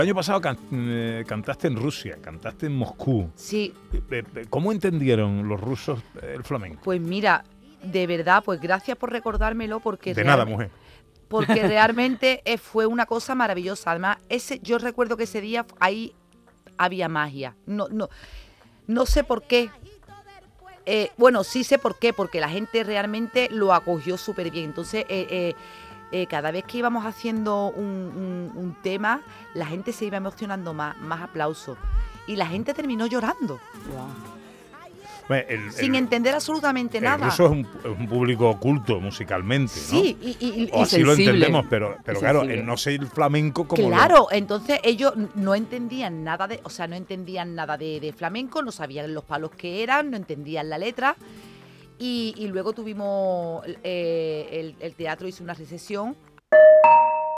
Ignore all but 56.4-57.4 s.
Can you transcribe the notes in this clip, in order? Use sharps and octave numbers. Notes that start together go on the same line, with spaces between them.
D#5
A#5